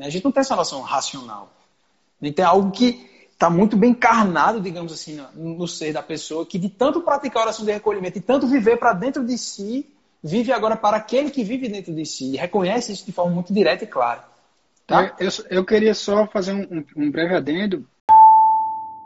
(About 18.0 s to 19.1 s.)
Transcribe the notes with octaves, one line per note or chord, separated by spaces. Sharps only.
A5